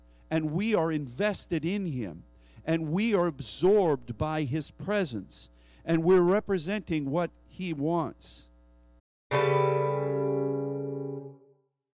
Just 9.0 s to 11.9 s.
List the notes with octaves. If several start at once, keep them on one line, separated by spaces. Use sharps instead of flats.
C#3 G3 A4 B4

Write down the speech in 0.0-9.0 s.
And we are invested in him. And we are absorbed by his presence. And we're representing what he wants.